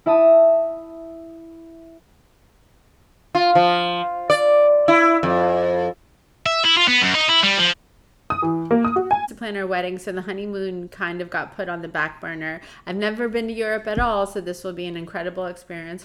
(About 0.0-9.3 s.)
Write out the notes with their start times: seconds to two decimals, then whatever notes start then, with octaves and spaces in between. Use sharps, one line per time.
0.06 E4 E5 A5 D#6 D#7
3.35 F4
3.55 F3
4.30 D5
4.88 E4
5.23 F2
6.46 E5
6.64 E4
6.77 F4
6.88 B3
7.01 F#2
7.14 D#4
7.29 E4
7.43 G3
7.58 F3
8.30 D#6
8.42 E3
8.71 A#3
8.85 D#6
8.96 F#4
9.11 G#5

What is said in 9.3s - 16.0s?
to plan our wedding, so the honeymoon kind of got put on the back burner. I've never been to Europe at all, so this will be an incredible experience